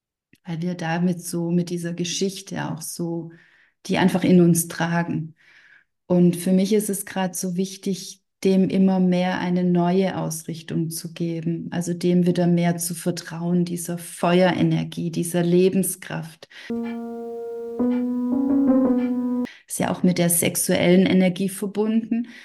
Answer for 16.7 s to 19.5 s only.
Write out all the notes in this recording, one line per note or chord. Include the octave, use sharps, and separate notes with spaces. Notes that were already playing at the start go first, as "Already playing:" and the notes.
Already playing: A#3
B3
C#4
C#4
C4
B3